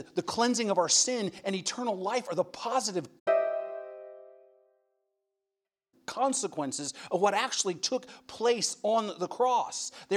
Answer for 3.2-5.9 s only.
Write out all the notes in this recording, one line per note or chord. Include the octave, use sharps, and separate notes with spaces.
G4 C5 D#5 E5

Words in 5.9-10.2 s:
consequences of what actually took place on the cross. They